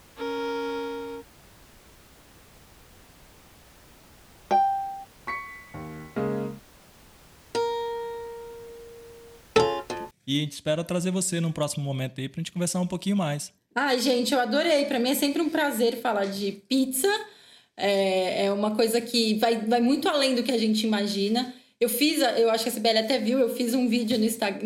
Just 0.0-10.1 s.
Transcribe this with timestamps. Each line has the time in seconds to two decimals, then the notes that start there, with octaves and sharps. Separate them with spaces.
0.17 C#4 A#4
4.51 G5
5.27 C#6 B6 C#7
5.74 D#2
6.16 C#3 G#3 A#3
7.55 A#4
9.56 C#3 F4 A4
9.90 F2